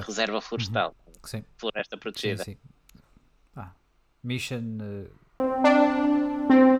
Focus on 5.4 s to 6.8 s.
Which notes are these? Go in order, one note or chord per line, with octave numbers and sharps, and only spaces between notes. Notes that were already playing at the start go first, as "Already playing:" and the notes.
Already playing: C4
D4
C4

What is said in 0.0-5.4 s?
reserva florestal, Sim, floresta sim, protegida. sim. Ah, Mission eh,